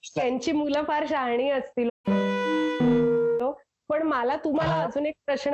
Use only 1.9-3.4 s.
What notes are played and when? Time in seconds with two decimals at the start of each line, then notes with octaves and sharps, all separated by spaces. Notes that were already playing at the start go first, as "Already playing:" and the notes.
2.07 G3 B4 D#5
2.44 D#4
2.80 D#3 E3 B3 A#4